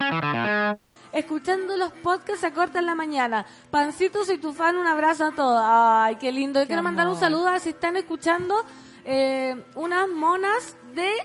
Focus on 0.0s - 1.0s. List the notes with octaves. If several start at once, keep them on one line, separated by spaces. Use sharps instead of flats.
C#4
E3
D3
A#2
G#3